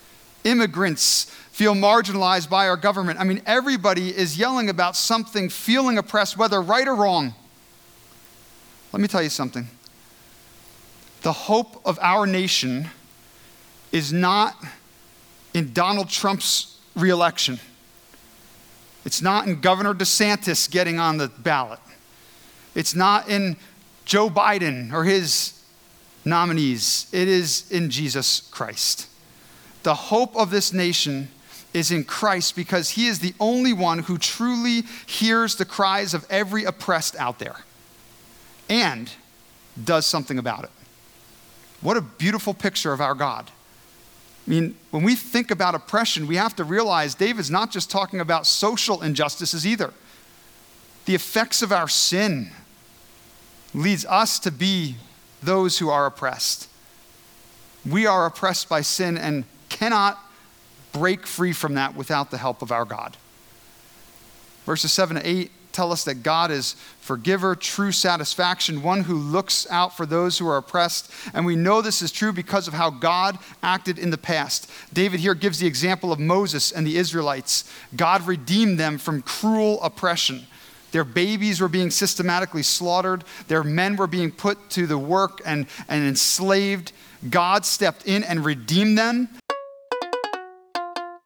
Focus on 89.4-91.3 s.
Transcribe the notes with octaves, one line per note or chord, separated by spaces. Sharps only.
C#5
B4
F4
B4
G#4
F#4
F4
F4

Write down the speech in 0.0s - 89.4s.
Immigrants feel marginalized by our government. I mean, everybody is yelling about something, feeling oppressed, whether right or wrong. Let me tell you something. The hope of our nation is not in Donald Trump's reelection. It's not in Governor DeSantis getting on the ballot. It's not in Joe Biden or his nominees. It is in Jesus Christ. The hope of this nation is in Christ because he is the only one who truly hears the cries of every oppressed out there and does something about it. What a beautiful picture of our God. I mean, when we think about oppression, we have to realize David's not just talking about social injustices either. The effects of our sin leads us to be those who are oppressed. We are oppressed by sin and cannot break free from that without the help of our God. Verses 7 to 8 tell us that God is forgiver, true satisfaction, one who looks out for those who are oppressed. And we know this is true because of how God acted in the past. David here gives the example of Moses and the Israelites. God redeemed them from cruel oppression. Their babies were being systematically slaughtered. Their men were being put to the work and, and enslaved. God stepped in and redeemed them.